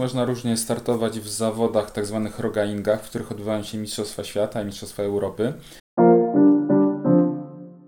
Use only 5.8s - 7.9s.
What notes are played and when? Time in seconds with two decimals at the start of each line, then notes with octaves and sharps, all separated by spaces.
5.97 F3 A#3 F4 A#4
6.33 D3 G3 D4
6.69 D3 G3 D4
7.04 D3 F3 C4